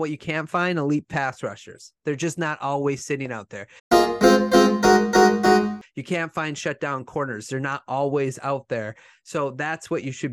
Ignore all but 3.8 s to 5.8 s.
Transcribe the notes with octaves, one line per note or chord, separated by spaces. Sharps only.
A#3 F4 G#4 D#5
G#3 C4 F4 C5
G#3 C4 F4 C5
G#3 D#4 F#4 A#4
G#3 D#4 F#4 A#4
G#3 D#4 F#4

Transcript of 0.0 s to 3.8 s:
what you can't find elite pass rushers. They're just not always sitting out there.